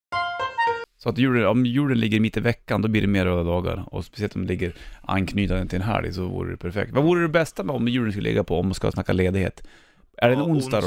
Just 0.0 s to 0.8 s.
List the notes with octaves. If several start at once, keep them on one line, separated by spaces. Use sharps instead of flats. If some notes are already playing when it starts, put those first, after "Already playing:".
F5 C6
C5 C6
A#5
A#4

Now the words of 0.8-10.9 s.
Så att julen, om julen ligger mitt i veckan, då blir det mer röda dagar. Och speciellt om det ligger anknytande till en helg så vore det perfekt. Vad vore det bästa med om julen skulle ligga på, om man ska snacka ledighet? Är det en ja, onsdag då?